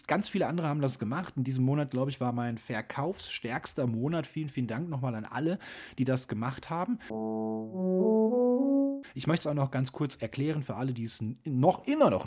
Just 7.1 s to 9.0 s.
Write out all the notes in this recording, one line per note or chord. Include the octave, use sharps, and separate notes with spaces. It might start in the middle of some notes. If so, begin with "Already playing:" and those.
Already playing: A2
F#3
A3
B3
C#4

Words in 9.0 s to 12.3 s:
Ich möchte es auch noch ganz kurz erklären für alle, die es noch immer noch